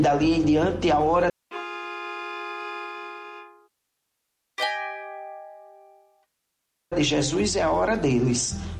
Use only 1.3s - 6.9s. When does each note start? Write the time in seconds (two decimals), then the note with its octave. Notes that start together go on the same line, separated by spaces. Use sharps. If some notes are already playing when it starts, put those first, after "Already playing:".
1.51 F4 G#4
4.58 G4 D#5 G5 G#5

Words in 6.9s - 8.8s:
de Jesus é a hora deles.